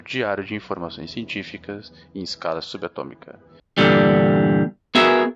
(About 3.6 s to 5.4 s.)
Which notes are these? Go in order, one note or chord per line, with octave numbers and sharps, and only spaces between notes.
E2 G2 A#2 D3 G3
B3 F#4 G#4 A#4 E5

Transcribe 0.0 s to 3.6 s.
diário de informações científicas em escala subatômica.